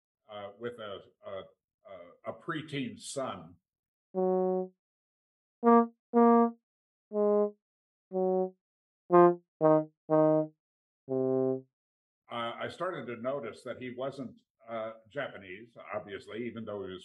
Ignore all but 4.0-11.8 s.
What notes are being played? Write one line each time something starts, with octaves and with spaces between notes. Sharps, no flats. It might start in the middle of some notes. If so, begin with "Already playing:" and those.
F#3
A#3
A#3
G#3
F#3
F3
D#3
D#3
C3